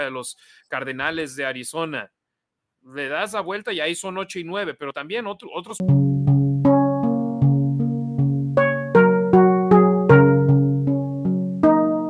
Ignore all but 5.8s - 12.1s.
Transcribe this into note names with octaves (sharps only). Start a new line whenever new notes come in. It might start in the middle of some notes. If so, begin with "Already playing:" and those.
Already playing: F#3
C#3
C#3
C#4
A#3
C#3
A#3
C#3
A#3 C#5
F#3 A#4
F#3 F#4
F#3 G#4
C#3 A#4
C#3
C#4
F#3
A#3 D#4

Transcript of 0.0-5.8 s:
de los Cardenales de Arizona, le das la vuelta y ahí son 8 y 9, pero también otros